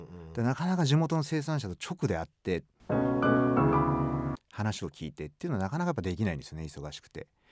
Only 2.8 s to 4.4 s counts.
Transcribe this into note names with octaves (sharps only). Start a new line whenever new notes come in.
C#2 B2 A3 C#4
C#2 B2 A3 C#4 D6 F#6
D2 C#3 E3 B3 C#6 E6
B5 D6